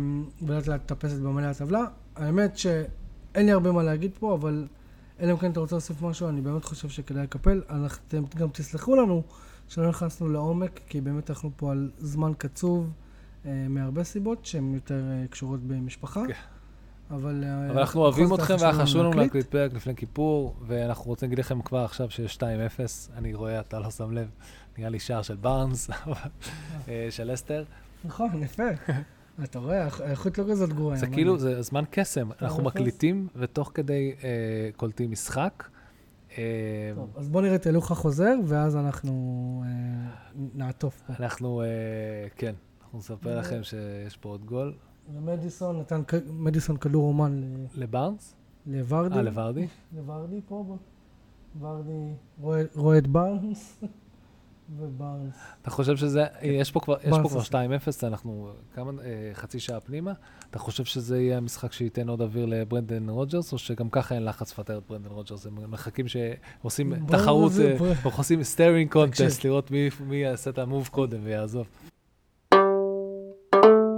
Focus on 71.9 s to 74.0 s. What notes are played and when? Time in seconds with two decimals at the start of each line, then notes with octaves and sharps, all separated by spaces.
72.52 G3
73.53 G3
73.63 A3